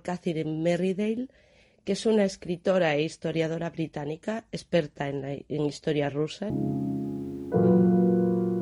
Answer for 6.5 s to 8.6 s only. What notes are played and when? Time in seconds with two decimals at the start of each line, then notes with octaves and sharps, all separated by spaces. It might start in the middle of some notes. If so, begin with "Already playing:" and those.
Already playing: F2 C#3 G#3 D#4 G#4
7.52 A#2 F#3 A#3 F4 B4